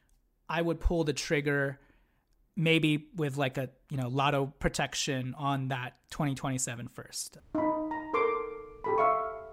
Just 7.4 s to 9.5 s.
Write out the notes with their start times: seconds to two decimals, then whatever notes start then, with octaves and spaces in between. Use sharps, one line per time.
7.55 D#4 B5
7.91 A#5
8.13 A4 A#4 C6 D6
8.84 G4 A4 B5
8.98 E5 F5 C#6